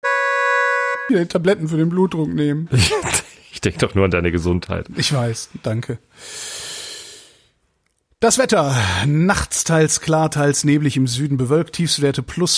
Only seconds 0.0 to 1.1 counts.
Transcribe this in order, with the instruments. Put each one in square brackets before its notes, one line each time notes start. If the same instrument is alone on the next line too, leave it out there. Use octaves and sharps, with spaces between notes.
[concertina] B4 C#5